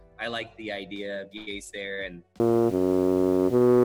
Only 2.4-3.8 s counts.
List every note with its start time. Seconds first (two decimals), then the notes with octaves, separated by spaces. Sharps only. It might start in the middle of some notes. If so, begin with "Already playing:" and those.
Already playing: A#2
2.71 F#2
3.51 B2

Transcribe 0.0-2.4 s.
I like the idea of Yay Sayer, and